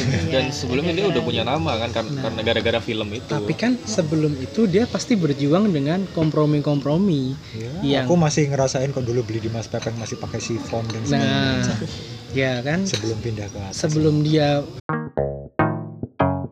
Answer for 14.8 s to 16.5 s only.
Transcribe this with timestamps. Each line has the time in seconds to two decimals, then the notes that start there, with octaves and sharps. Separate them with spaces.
14.89 D#3 A#3
15.17 C#2
15.59 A2 D#3 F3 D#4 F4 F#4
16.19 F#2 C#3 G#4 G5 G#5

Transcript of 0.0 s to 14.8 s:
dan sebelumnya dia udah punya nama kan karena, karena gara-gara film itu. Tapi kan sebelum itu dia pasti berjuang dengan kompromi-kompromi Ya, Yang- aku masih ngerasain kok dulu beli di Mas Pepeng masih pakai sifon dan segala nah macam. ya kan? Sebelum pindah ke atas. Sebelum dia